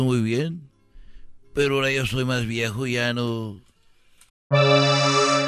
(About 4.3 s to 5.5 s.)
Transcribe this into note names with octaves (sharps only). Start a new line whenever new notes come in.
C#3 D5 D6 E6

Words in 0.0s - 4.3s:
muy bien, pero ahora ya soy más viejo, ya no,